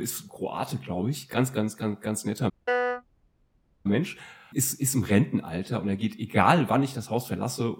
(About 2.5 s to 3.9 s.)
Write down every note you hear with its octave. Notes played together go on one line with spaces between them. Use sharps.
B3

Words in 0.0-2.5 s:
ist Kroate, glaube ich, ganz, ganz, ganz, ganz netter